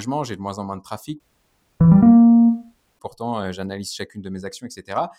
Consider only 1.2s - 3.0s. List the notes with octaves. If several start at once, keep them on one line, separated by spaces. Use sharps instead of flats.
E3
G3
A#3